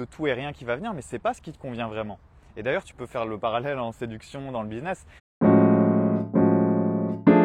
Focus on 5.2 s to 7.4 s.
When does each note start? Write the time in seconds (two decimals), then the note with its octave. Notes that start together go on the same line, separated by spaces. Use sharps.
5.41 A2 F3 G#3 C#4 F#4
6.34 A2 F3 G#3 C#4 F#4
7.27 F3 A3 D4 G#4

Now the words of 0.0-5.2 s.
tout et rien qui va venir, mais c'est pas ce qui te convient vraiment. Et d'ailleurs tu peux faire le parallèle en séduction dans le business.